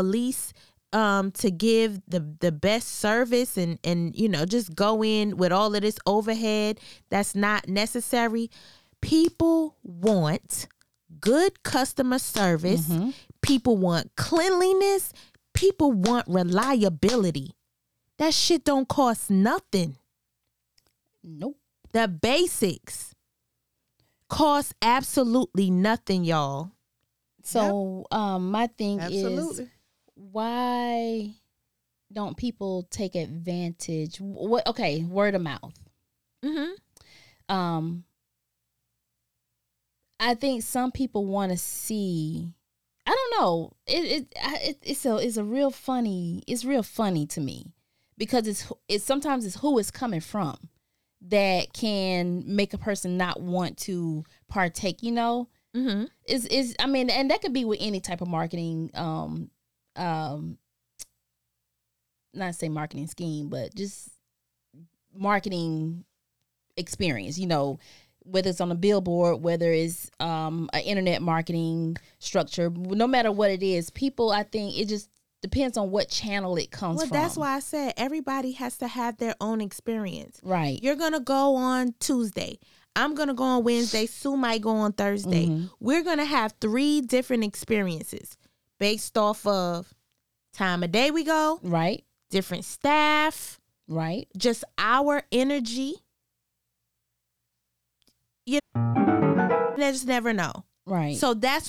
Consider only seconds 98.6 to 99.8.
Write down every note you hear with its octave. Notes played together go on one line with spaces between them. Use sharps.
A#2
G3 G#3 A#3 C#4 E4 G5
G#2 D#4 E4 A4 F#5
D#3 G3 C#4 D#4 A4
F#3 A#3 A4 F#5 A5
A#4 B4 E5 G5 G#5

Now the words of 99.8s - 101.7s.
just never know. right. So that's